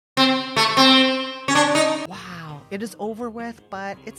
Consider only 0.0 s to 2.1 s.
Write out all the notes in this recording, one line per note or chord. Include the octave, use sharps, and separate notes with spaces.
C4
A3
C4
C#4
D4
D#4